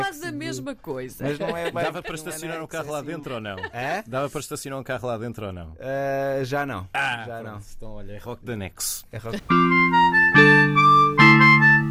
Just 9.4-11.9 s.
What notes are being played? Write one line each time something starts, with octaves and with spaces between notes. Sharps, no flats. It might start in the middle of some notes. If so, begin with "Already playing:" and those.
F3 C4 F4 D6
C6
A#5
A5
D3 G3 D4 A4 A5
D6
D3 A3 E4 C6
C6
A5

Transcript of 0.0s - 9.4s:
É Quase a mesma coisa. Mas não é bem Dava para estacionar um carro lá assim. dentro ou não? É? Dava para estacionar um carro lá dentro ou não? Ah, já não. já pronto. não. Então, olha, é rock de anexo. É rock